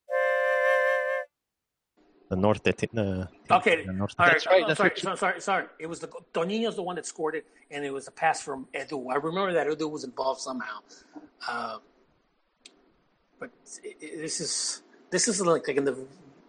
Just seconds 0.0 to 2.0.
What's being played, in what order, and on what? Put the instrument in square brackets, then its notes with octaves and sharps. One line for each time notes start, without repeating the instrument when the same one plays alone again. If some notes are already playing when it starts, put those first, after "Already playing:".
[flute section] C5 D5 F5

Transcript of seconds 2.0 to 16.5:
The North. te- the Okay, the Norte all right. That's right, I'm that's sorry, what sorry, sorry. It was the Tonino's the one that scored it, and it was a pass from Edu. I remember that Edu was involved somehow. Uh, but it, it- this is this is like, like in the